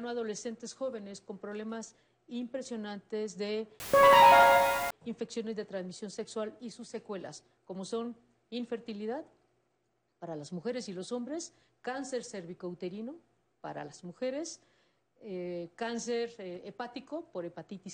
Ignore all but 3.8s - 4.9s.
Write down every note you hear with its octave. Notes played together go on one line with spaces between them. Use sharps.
C#5
B5
A#5
G#5
F5